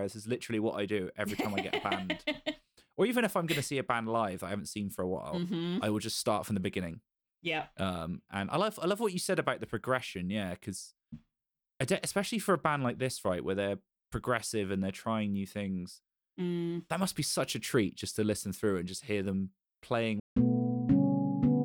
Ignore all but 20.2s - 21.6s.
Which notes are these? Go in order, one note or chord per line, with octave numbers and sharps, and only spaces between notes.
B2 A3 B3
D3 G3 C#4
D3 A3 B3